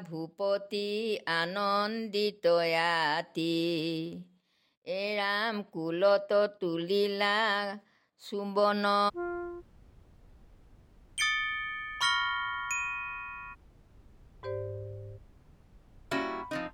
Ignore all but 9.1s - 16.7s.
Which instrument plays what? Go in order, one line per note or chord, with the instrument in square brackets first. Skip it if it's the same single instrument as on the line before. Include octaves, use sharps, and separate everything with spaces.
[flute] F4
[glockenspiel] D#6 A6 C#7 D7 G7
B5 C#6 F6 A#6 C#7 G7
D#7
[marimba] G#2 G4 C5 D5
[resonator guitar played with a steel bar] G3 A#3 C#4 E4 F#4 E5
F3 C4 D#4